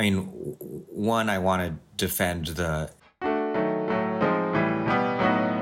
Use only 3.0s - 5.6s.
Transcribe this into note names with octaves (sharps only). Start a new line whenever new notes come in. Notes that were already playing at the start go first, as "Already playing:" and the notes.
A3 D4 F#4
D#3 F#3 A3
A2 F#3 A3
F3 G#3 C4 D#4
A2 E3 G3
B2 G3 B3
A2 F#3 B3 D#4 F#4